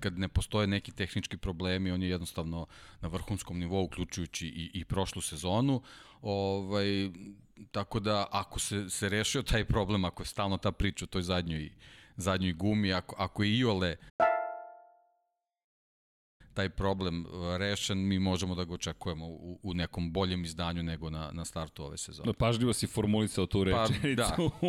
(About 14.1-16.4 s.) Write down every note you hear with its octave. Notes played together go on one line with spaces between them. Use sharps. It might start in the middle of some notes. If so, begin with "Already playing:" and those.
E5 F5 A5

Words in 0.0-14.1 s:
kad ne postoje neki tehnički problemi, on je jednostavno na vrhunskom nivou, uključujući i, i prošlu sezonu. Ovaj, tako da ako se, se rešio taj problem, ako je stalno ta priča o toj zadnjoj zadnjoj gumi, ako, ako je Iole